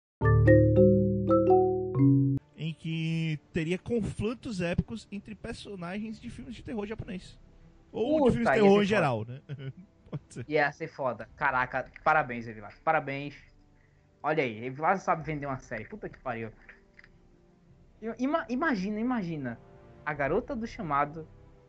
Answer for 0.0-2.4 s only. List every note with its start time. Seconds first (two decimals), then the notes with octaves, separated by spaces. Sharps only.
0.21 D2 A2 D3 A4 D6 A6
0.46 A2 D#4 F4 C5 A#6
0.76 G3 F#4 C5
1.27 E4 C5 E6
1.47 F#4 F#5
1.95 C3 C#4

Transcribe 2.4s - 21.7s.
em que teria conflitos épicos entre personagens de filmes de terror japonês. Ou Puta, de filmes de terror ser em geral, né? Ser. Ia ser foda. Caraca, parabéns, Evilás. Parabéns. Olha aí, Evilás sabe vender uma série. Puta que pariu. Ima- imagina, imagina. A garota do chamado